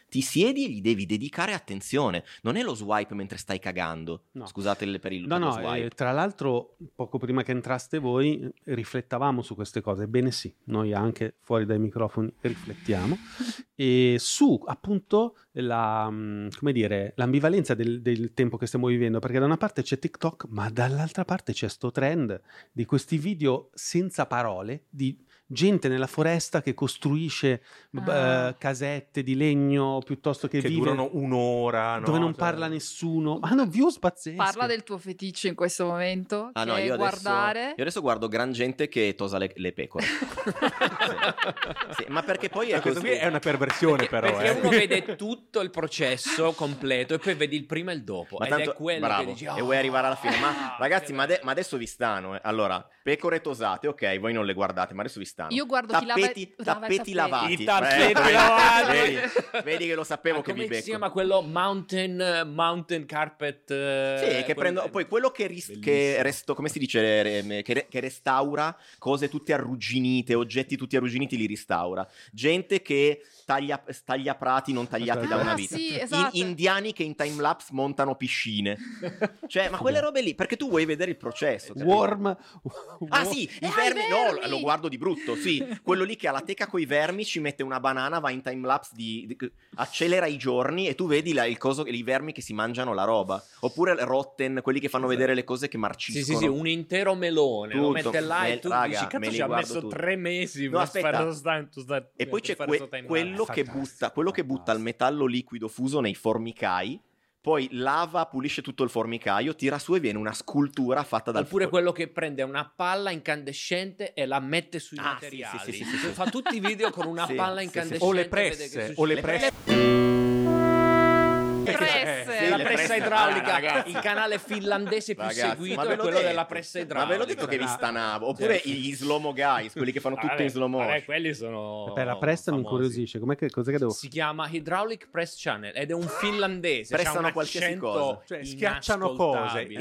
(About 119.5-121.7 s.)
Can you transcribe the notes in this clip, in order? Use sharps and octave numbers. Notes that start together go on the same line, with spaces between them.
B2 D5 B5
E4